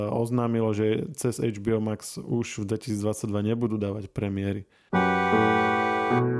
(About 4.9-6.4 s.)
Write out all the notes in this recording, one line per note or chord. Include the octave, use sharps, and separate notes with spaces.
F#2 G4 B4 F#5
A2
B2